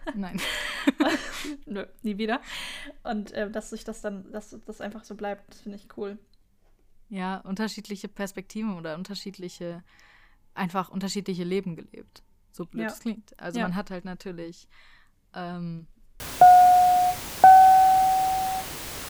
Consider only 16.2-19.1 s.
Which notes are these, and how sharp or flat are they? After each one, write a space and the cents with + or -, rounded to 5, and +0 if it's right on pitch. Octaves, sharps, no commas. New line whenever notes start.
F#5 -35
F#5 +40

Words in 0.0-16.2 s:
Nein. Nö, nie wieder. Und äh, dass sich das dann, dass das einfach so bleibt, das finde ich cool. Ja, unterschiedliche Perspektiven oder unterschiedliche, einfach unterschiedliche Leben gelebt. So blöd Ja. es klingt. Also Ja. man hat halt natürlich ähm,